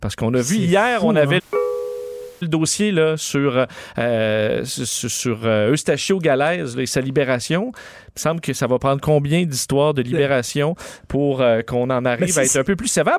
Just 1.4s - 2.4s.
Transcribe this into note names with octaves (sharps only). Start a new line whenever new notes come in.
G#4 B4